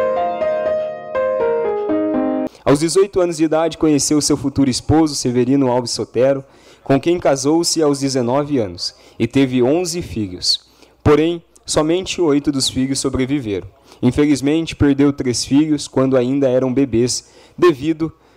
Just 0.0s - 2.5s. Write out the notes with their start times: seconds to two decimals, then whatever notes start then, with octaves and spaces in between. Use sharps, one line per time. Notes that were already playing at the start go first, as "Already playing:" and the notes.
Already playing: A#4 C5 D#5
0.16 F5
0.41 D#5
0.66 D#5
1.15 C5
1.40 A#4
1.64 G#4
1.89 D#4
2.14 C4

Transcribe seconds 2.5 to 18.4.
Aos 18 anos de idade, conheceu seu futuro esposo, Severino Alves Sotero, com quem casou-se aos 19 anos, e teve 11 filhos. Porém, somente oito dos filhos sobreviveram. Infelizmente, perdeu três filhos quando ainda eram bebês, devido